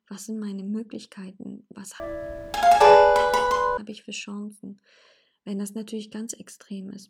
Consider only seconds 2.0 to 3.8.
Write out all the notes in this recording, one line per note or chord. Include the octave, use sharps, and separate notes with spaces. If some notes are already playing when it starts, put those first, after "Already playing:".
Already playing: E4 D5
G#5
F5
G#5
G#4 B4 D5 A5
B5
B5
C6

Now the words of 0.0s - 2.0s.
was sind meine Möglichkeiten, was